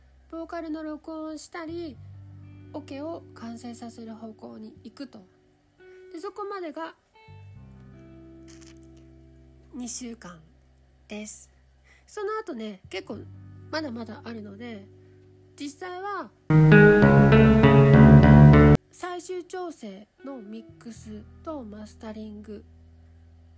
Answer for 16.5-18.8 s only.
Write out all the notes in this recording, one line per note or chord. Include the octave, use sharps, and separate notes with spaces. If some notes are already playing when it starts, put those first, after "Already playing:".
Already playing: D#3
G#3
C#2
A3
C#3
D2
D2
D3